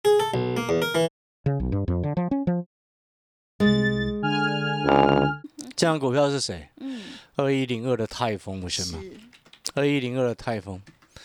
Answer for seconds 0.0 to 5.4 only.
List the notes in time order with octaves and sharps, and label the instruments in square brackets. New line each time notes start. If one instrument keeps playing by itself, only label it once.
[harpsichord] G#4
A4
B1
A#3
E2
A#4
E3
[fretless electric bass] C#3
B1
G2
F2
D3
F3
C#4
F3
[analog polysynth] C2 A6 [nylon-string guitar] G#3
[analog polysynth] D3 G#5 F6
[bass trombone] C#2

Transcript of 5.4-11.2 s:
这档股票是谁？嗯，二一零二的泰丰不是吗？二一零二的泰丰，